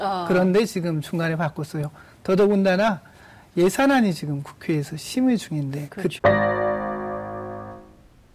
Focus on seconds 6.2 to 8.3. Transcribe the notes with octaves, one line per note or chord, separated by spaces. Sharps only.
G#1 D5 A#6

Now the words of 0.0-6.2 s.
아. 그런데 지금 중간에 바꿨어요. 더더군다나 예산안이 지금 국회에서 심의 중인데 그 그렇죠.